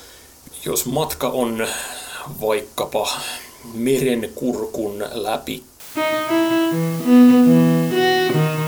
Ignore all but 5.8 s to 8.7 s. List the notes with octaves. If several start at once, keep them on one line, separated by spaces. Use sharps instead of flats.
D#4
E4
E3
B3
E3
F#4
D#3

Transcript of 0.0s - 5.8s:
Jos matka on vaikkapa merenkurkun läpi